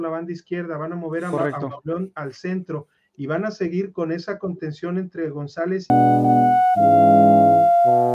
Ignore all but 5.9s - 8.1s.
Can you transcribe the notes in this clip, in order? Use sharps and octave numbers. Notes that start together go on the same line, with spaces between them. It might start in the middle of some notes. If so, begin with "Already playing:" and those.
Already playing: B2 G#3 B3 D4 F#5
F#5
G#2 E3 G#3 C#4 F5
B2